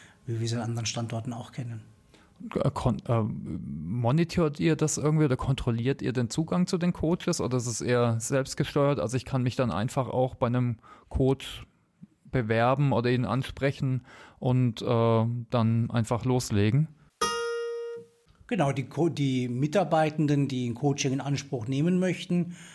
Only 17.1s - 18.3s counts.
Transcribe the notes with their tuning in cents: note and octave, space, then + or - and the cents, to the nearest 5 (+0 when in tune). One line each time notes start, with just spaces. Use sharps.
A#4 +10 D#6 +0